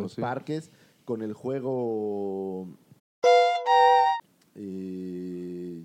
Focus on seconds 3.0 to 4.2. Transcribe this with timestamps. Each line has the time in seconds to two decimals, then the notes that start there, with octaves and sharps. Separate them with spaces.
3.24 B4 F5
3.67 G5 A#5